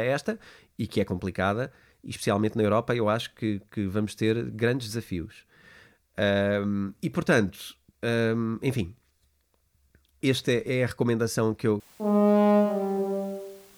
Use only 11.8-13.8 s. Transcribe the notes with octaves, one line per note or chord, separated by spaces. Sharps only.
G#3
G3
G3